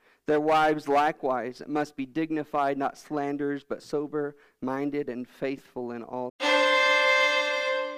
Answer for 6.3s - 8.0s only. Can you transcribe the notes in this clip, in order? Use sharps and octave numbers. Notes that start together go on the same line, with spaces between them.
D4 C5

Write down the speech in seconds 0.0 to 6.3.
Their wives likewise must be dignified, not slanderers, but sober minded and faithful in all